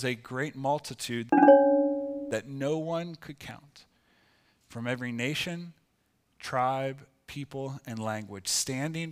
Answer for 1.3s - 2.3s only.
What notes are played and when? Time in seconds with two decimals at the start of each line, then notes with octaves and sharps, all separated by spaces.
1.32 D4
1.38 C#4
1.43 D4
1.48 C#5